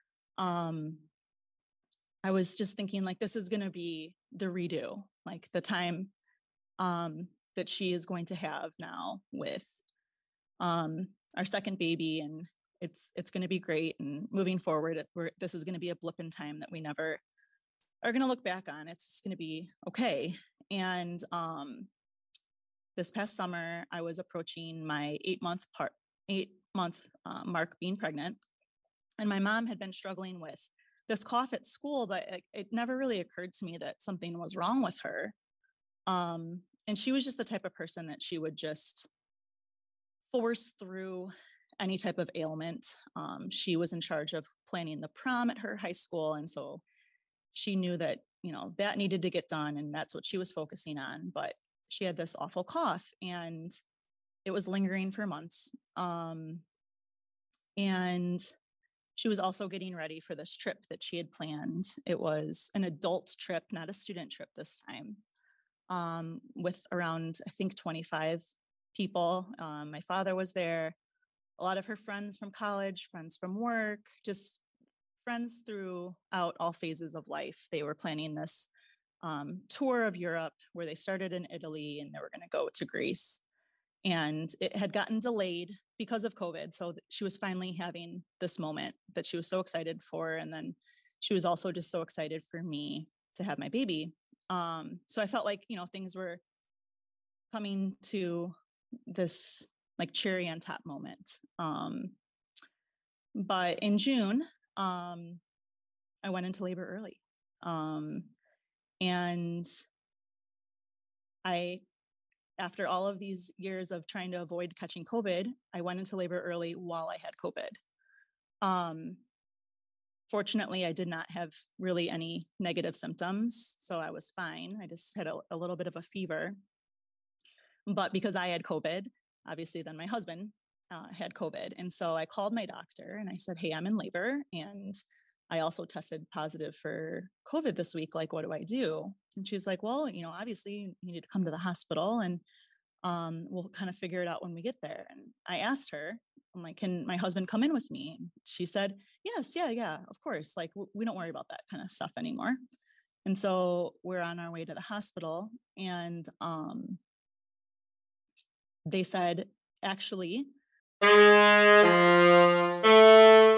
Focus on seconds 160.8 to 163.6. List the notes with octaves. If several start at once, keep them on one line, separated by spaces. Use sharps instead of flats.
G#3
F3
A3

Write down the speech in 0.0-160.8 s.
Um, I was just thinking like this is going to be the redo, like the time um, that she is going to have now with um, our second baby, and it's it's going to be great. And moving forward, this is going to be a blip in time that we never are going to look back on. It's just going to be okay. And um, this past summer, I was approaching my eight month part eight month uh, mark being pregnant, and my mom had been struggling with this cough at school, but it, it never really occurred to me that something was wrong with her. Um, and she was just the type of person that she would just force through any type of ailment. Um, she was in charge of planning the prom at her high school. And so she knew that, you know, that needed to get done and that's what she was focusing on. But she had this awful cough and it was lingering for months. Um, and she was also getting ready for this trip that she had planned. It was an adult trip, not a student trip this time, um, with around, I think, 25 people. Um, my father was there, a lot of her friends from college, friends from work, just friends throughout all phases of life. They were planning this um, tour of Europe where they started in Italy and they were going to go to Greece. And it had gotten delayed because of covid so she was finally having this moment that she was so excited for and then she was also just so excited for me to have my baby. Um, so i felt like you know things were coming to this like cherry on top moment. Um, but in june um, i went into labor early. Um, and i after all of these years of trying to avoid catching COVID, I went into labor early while I had COVID. Um, fortunately, I did not have really any negative symptoms, so I was fine. I just had a, a little bit of a fever. But because I had COVID, obviously, then my husband uh, had COVID. And so I called my doctor and I said, Hey, I'm in labor and I also tested positive for COVID this week. Like, what do I do? And she's like, Well, you know, obviously you need to come to the hospital and um, we'll kind of figure it out when we get there. And I asked her, I'm like, Can my husband come in with me? And she said, Yes, yeah, yeah, of course. Like, we don't worry about that kind of stuff anymore. And so we're on our way to the hospital. And um, they said, Actually,